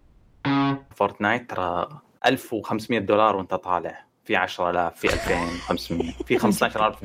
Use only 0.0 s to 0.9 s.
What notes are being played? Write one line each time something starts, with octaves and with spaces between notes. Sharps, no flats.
C#3